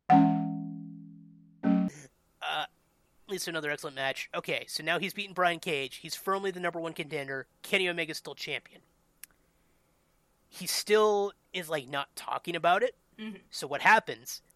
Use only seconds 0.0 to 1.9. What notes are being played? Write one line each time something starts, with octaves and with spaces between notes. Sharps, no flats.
E3 G#3 C#4 F#5
F#3 A3 C#4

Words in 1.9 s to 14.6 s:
Uh, leads to another excellent match. Okay, so now he's beaten Brian Cage. He's firmly the number one contender. Kenny Omega's still champion. He still is like not talking about it. Mm-hmm. So what happens?